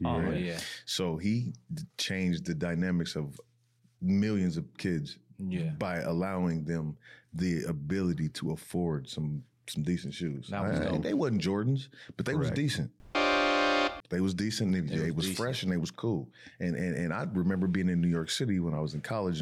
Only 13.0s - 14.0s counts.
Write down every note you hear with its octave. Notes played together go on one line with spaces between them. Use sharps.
D4 F4 G4 C5 C#5 D#5